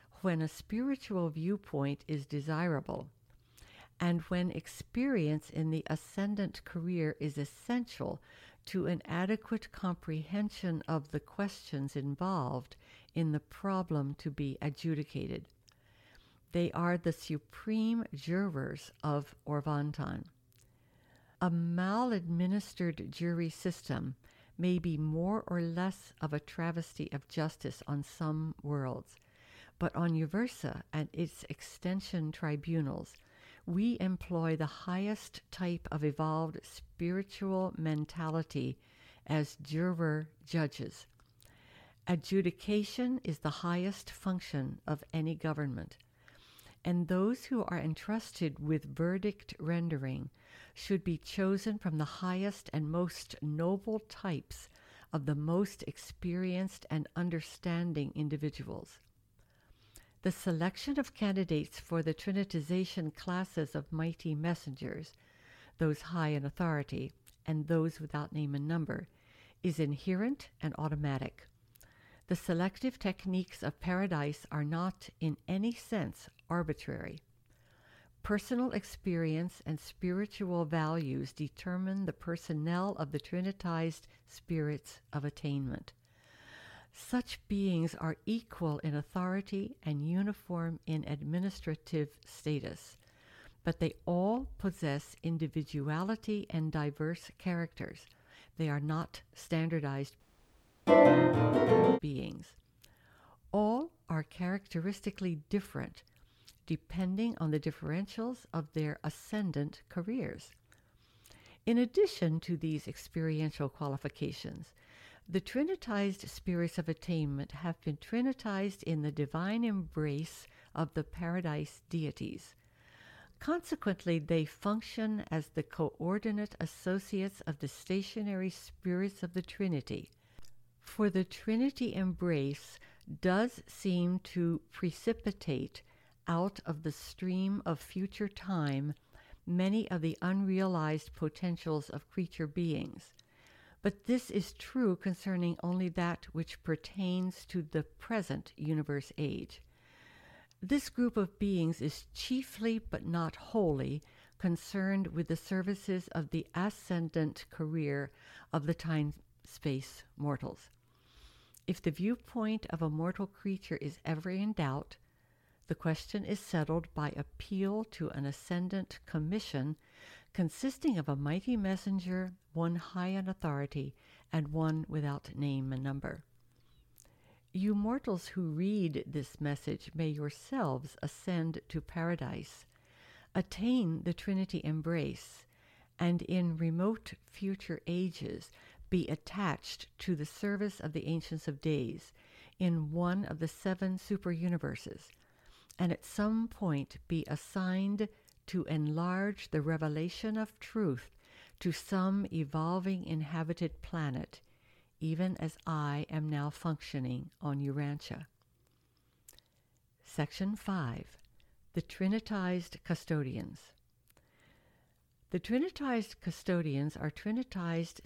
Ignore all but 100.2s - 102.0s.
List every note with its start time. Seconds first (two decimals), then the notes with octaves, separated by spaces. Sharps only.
100.87 D4 E4 B4 C5 D5 E5
101.05 C3 F3 D#4 F4 C5
101.33 A#2 D3 D#4
101.53 C4 E4 F#4 A4 A#4
101.66 B2 F3 G3 A4 A#4
101.84 A#3 C4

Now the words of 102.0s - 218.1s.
beings. All are characteristically different depending on the differentials of their ascendant careers. In addition to these experiential qualifications, the Trinitized spirits of attainment have been Trinitized in the divine embrace of the paradise deities. Consequently, they function as the coordinate associates of the stationary spirits of the Trinity. For the Trinity embrace does seem to precipitate out of the stream of future time many of the unrealized potentials of creature beings. But this is true concerning only that which pertains to the present universe age. This group of beings is chiefly, but not wholly, concerned with the services of the ascendant career of the time space mortals. If the viewpoint of a mortal creature is ever in doubt, the question is settled by appeal to an ascendant commission consisting of a mighty messenger, one high in authority, and one without name and number. You mortals who read this message may yourselves ascend to paradise, attain the Trinity embrace, and in remote future ages be attached to the service of the Ancients of Days in one of the seven super universes and at some point be assigned to enlarge the revelation of truth to some evolving inhabited planet, even as I am now functioning on Urantia. Section 5 The Trinitized Custodians. The Trinitized custodians are Trinitized